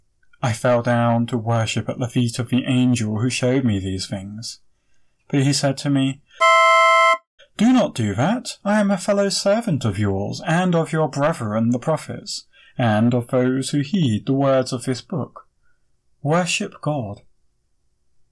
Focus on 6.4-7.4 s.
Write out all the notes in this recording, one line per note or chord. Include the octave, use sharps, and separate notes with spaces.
E5 C6